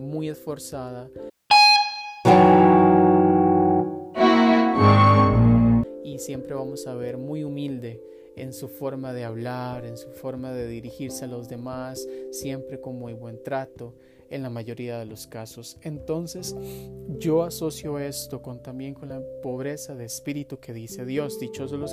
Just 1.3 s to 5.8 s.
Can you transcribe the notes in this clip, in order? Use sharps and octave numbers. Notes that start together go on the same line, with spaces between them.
G#5
F#2 B2 D#3 E3 F#3
A#3 C4 E4 F#4
G#2 D#3 G#3 C4 D4 C#6
A#1 A#2